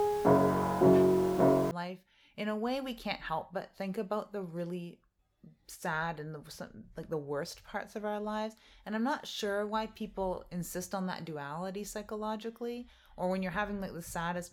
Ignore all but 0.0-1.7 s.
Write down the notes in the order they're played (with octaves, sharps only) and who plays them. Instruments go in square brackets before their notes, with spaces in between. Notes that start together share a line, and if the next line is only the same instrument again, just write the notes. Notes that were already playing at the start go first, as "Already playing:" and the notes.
Already playing: [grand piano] G#4
[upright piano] F#1 F#2 C#3
[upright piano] F#1 F#2 C#3 [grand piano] F#4
[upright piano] F#1 F#2 C#3